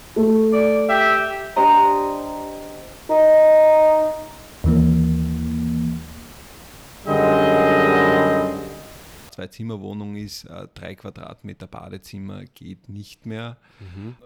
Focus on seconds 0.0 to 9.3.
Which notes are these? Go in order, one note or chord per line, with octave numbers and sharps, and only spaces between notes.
A3
D5
G4 E5
D4 G4 C5 D#5 A#5
D#4
D#2 E3 A#3
F#2 D3 G3 G#3 C4 D#5